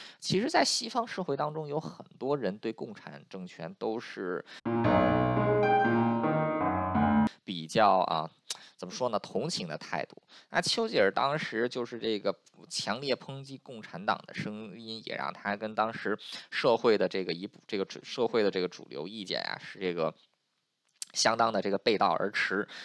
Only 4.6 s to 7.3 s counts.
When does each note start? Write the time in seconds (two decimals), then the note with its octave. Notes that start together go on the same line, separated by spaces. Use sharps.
4.65 A#2
4.84 B1
5.36 G#3
5.63 G5
5.84 A#2
6.23 D#3
6.60 F#2
6.95 D2